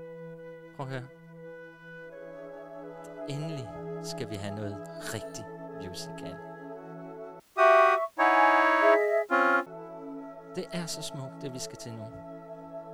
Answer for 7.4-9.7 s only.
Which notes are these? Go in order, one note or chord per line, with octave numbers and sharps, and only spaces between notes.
F#4 G4 E5 C#6 D#6
D#4 E4 C#5 F#5 G#5
G#4 D#5 E5
C4 C#4 F4 F6